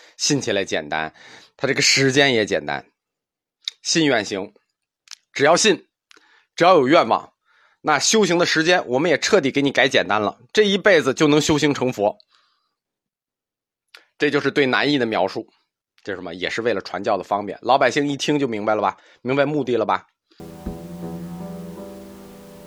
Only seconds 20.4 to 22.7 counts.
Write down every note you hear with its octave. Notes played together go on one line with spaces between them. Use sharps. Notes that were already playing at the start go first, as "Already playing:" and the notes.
Already playing: E2 G3
E2 F3
E2
G3
G3